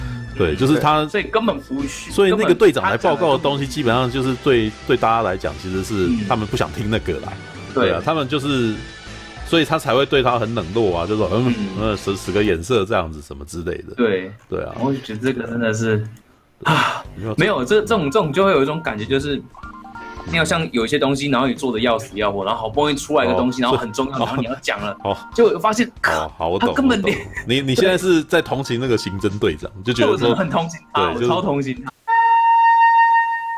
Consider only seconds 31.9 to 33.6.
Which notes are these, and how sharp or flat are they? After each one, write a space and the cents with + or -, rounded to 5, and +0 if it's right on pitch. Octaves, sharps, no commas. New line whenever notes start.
A#5 -25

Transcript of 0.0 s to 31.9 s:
对，就是他，所以根本不需。所以那个队长来报告的东西，基本上就是对对大家来讲，其实是他们不想听那个啦。对啊，他们就是，所以他才会对他很冷落啊，就说嗯嗯， 使使个眼色这样子什么之类的。对对啊，我就觉得这个真的是啊，没有这这种这种就会有一种感觉，就是。你要像有一些东西，然后你做的要死要活，然后好不容易出来一个东西，然后很重要，然后 你要讲了，哦，就发现，哦，好，我懂，他根本连 你你现在是在同情那个刑侦队长，就觉得说很同情他，我超同情他。